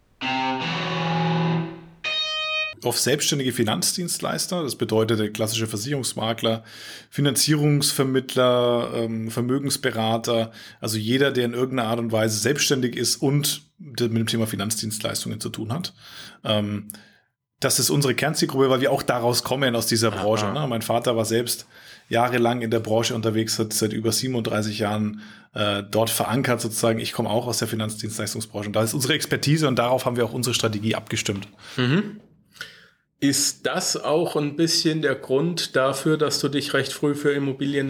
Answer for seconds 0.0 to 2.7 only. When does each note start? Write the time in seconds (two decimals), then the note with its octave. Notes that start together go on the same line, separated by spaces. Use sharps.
0.23 C3
0.62 E3 F#3
2.06 D#5